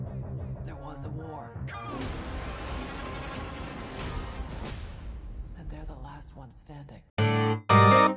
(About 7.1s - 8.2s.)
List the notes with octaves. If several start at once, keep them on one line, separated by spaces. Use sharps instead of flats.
A2 D3
G#2 B2 G3 A#4 D5 D#5
C4 D#4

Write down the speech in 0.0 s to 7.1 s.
There was a war. And they're the last ones standing.